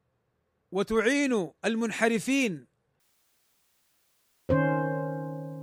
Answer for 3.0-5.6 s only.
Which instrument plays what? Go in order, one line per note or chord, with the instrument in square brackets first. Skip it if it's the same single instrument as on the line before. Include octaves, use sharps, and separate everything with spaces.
[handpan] D#3 C#4 C5 C#5